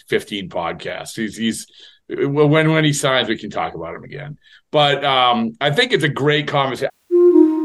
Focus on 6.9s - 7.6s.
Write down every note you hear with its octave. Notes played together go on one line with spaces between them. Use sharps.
F4
D#4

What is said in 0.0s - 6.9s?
15 podcasts. He's he's when when he signs, we can talk about him again. But um, I think it's a great conversation.